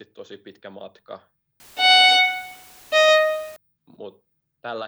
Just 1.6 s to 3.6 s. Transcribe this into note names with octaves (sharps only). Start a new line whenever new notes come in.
F#5
D#5